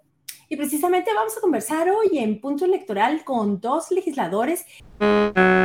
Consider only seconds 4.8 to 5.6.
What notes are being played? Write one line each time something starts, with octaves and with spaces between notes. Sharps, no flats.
G#3
F#3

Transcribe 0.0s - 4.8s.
Y precisamente vamos a conversar hoy en punto electoral con dos legisladores